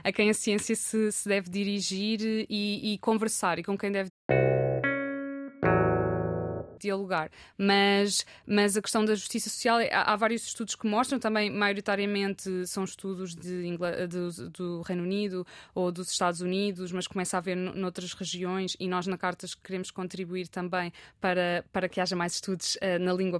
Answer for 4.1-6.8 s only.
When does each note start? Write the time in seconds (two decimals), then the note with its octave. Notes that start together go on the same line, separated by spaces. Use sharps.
4.29 C2 F#4
4.84 C#4
5.63 A1 E2 F#3